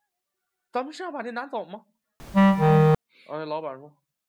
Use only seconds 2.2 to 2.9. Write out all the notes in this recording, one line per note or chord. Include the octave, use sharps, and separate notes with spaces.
G3
D#3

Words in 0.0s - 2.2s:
咱们是要把这拿走吗？